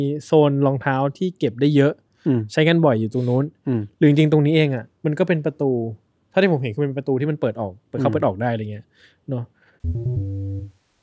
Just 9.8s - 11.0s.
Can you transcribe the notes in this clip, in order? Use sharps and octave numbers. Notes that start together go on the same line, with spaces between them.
E2
A#2
B2
G2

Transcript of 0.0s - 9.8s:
โซนรองเท้าที่เก็บได้เยอะอืมใช้กันบ่อยอยู่ตรงนู้นอืมหรือจริงๆตรงนี้เองอะ มันก็เป็นประตูเท่าที่ผมเห็นคือเป็นประตูที่มันเปิดออกเปิดเข้าอืมเปิดออกได้อะไรเงี้ยเนาะ